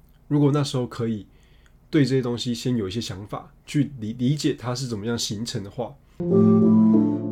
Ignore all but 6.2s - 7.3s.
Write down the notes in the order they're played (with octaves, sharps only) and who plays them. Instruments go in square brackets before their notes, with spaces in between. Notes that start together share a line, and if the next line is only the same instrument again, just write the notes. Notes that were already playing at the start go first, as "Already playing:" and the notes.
Already playing: [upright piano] F3
[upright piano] A2 [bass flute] G4
[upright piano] A2 [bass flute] E4
[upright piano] A3 [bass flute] D4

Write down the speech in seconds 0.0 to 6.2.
如果那时候可以对这些东西先有一些想法，去理理解它是怎么样形成的话，